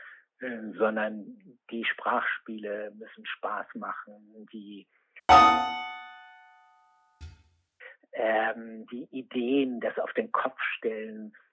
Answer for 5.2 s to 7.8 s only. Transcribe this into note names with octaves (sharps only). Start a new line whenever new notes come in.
F#5 A5 D#6